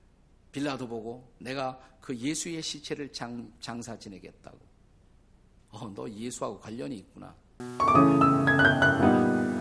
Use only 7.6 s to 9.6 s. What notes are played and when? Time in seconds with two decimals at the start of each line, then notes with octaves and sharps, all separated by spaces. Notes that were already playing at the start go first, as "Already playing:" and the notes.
Already playing: B2
7.80 C#6
7.88 D6
7.94 C#3 E3 A3 C#4 D#6
8.21 E6
8.47 G#6
8.59 F#6
8.65 G6
8.82 F#6
9.00 A#2 G3 B3 D#4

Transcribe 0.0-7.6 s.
빌라도 보고 내가 그 예수의 시체를 장, 장사 지내겠다고. 어, 너 예수하고 관련이 있구나.